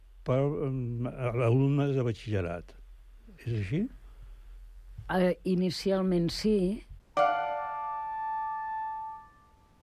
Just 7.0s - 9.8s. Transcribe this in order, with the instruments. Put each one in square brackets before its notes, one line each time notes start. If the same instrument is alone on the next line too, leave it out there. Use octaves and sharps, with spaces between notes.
[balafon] D5 [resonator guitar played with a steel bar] F5 F#5 [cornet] A5 [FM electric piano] D6